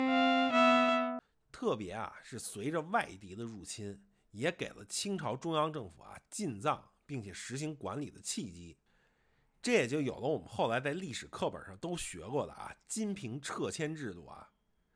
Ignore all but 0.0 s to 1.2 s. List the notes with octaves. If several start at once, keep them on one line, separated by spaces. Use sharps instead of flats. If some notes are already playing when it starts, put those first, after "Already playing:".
Already playing: C4
F5
B3 E5